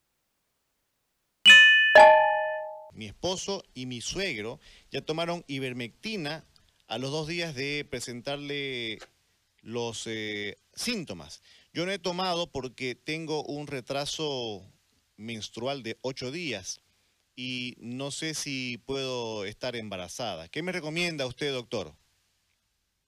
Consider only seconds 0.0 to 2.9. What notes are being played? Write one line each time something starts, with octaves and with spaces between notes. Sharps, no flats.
A6 D#7 F#7
D#5 G#5 A5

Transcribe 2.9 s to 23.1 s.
Mi esposo y mi suegro ya tomaron ivermectina a los dos días de presentarle los eh, síntomas. Yo no he tomado porque tengo un retraso menstrual de ocho días y no sé si puedo estar embarazada. ¿Qué me recomienda usted, doctor?